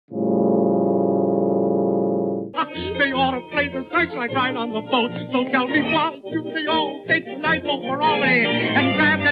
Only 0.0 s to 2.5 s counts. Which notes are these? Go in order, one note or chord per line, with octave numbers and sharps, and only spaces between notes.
A2 C#3 F3 G3 A3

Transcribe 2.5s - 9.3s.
they ought to play the searchlight right on the boat. So tell me why do they all take the boat for Albany and grab the